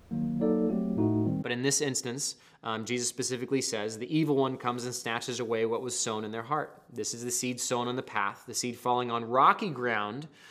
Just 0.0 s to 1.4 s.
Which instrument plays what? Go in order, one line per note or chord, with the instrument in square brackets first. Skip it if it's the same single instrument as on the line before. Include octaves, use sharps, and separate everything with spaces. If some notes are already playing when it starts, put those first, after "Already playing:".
[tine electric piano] D#3 F#3 A#3
F#3 A#3 D#4 A4 D5
F#3 A3 C4 G4
A2 A3 D#4 F#4
D#3 G3 C4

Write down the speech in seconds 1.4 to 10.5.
But in this instance, um, Jesus specifically says, The evil one comes and snatches away what was sown in their heart. This is the seed sown on the path, the seed falling on rocky ground